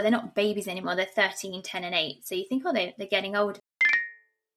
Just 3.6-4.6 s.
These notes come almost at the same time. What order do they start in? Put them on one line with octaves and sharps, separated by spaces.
C7 A6 D7 A#6